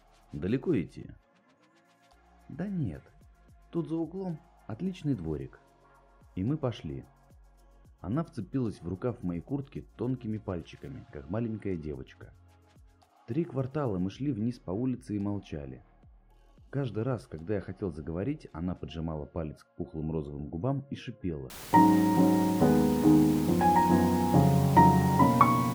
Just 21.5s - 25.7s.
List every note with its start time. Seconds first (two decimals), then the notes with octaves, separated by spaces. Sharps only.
21.73 G#2 F#3 C#4 A#5
22.17 G#2 F#3 C#4
22.60 D#2 D#3 G#3 B3
23.03 D#2 D#3 G#3 B3
23.47 F#2 F3 B3
23.61 G#5
23.76 A#5
23.89 F#2 F3 B3
24.33 F2 C#3 F#3
24.76 F2 C#3 F#3 A#5
25.19 B2 A#3 C#4 B5
25.41 C#6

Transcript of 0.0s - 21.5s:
«Далеко идти?» «Да нет, Тут за углом отличный дворик. И мы пошли. Она вцепилась в рукав моей куртки тонкими пальчиками, как маленькая девочка. Три квартала мы шли вниз по улице и молчали. Каждый раз, когда я хотел заговорить, она поджимала палец к пухлым розовым губам и шипела,